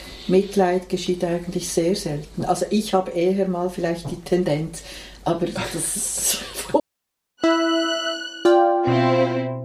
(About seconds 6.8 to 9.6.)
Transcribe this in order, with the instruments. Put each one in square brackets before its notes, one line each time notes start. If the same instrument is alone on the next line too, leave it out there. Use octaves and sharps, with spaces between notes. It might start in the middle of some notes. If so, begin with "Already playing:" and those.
[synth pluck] E4 [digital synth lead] E5 [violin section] F#6
[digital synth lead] F4 [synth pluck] D5 G5
[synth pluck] B2 [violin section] C4 E4 C5